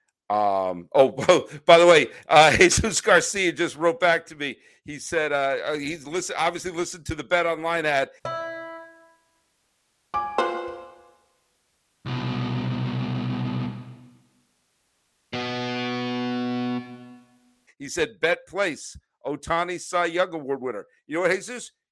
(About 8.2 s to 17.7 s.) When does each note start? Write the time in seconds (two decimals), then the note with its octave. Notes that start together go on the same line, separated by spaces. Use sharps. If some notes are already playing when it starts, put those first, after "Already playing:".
8.25 E4
10.14 G#5 D6
10.38 F4 B4 C5
12.06 C2 B2
15.33 B2 B3